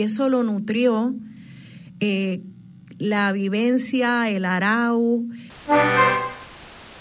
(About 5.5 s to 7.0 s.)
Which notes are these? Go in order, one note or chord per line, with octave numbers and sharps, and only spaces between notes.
B2 G3 B3 D4
C5